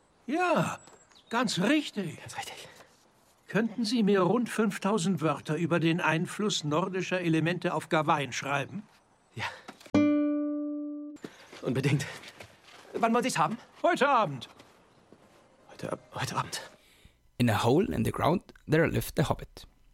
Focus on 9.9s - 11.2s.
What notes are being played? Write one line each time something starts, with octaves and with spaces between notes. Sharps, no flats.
D4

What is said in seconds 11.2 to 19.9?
unbedingt. Wann wollen Sie es haben? Heute Abend. Heute, heute Abend. In a hole in the ground there lived a hobbit.